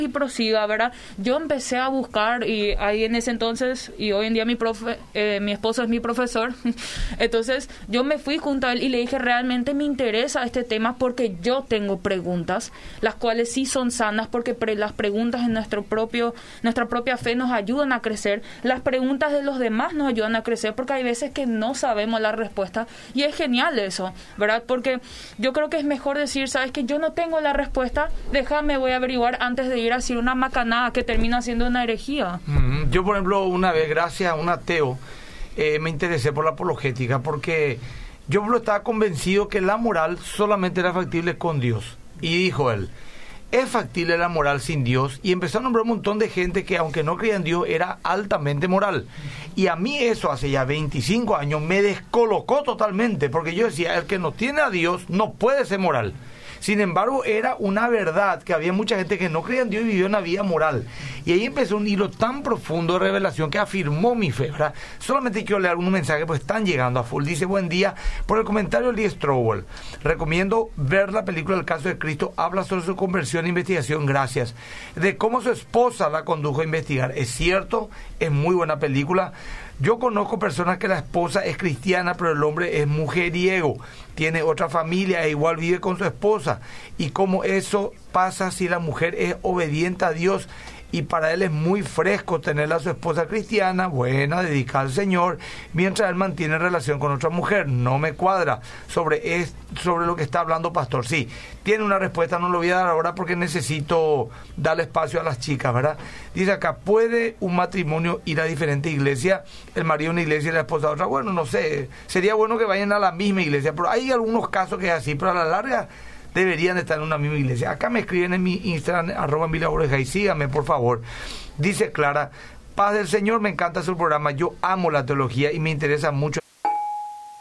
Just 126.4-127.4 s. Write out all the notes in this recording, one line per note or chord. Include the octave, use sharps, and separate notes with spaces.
G#5